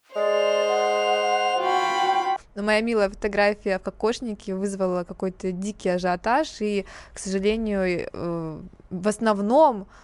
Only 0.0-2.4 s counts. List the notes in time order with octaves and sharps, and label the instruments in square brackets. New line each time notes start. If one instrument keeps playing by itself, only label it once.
[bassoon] G#3 [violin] C5 F7 [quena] D5
[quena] F#5
[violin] F4 B5 [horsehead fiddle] F#4 G5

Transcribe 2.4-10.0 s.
моя милая фотография в кокошнике вызвала какой-то дикий ажиотаж, и, к сожалению, э, в основном